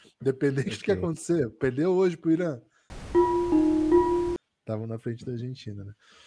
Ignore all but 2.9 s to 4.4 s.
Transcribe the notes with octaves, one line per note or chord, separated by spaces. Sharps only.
F4
D#4
F4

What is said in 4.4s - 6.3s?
estavam na frente da Argentina, né?